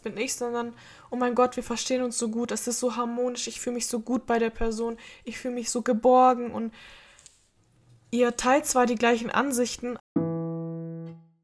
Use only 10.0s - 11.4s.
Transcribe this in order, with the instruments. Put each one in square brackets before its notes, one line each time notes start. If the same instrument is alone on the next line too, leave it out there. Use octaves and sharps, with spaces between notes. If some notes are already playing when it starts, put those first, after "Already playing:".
[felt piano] E3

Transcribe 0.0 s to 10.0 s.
bin ich, sondern, oh mein Gott, wir verstehen uns so gut, es ist so harmonisch, ich fühle mich so gut bei der Person, ich fühle mich so geborgen und ihr teilt zwar die gleichen Ansichten,